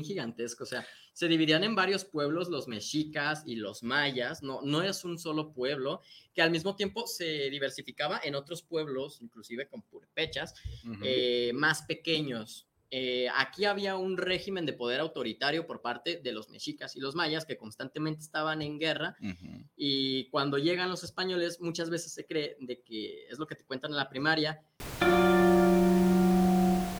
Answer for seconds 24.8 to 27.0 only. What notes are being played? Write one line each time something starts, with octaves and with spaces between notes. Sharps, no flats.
F#3 F4 D5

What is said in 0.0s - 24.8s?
gigantesco, o sea, se dividían en varios pueblos los mexicas y los mayas, no, no es un solo pueblo, que al mismo tiempo se diversificaba en otros pueblos, inclusive con purpechas, eh, más pequeños. Eh, aquí había un régimen de poder autoritario por parte de los mexicas y los mayas que constantemente estaban en guerra. Y cuando llegan los españoles muchas veces se cree de que es lo que te cuentan en la primaria,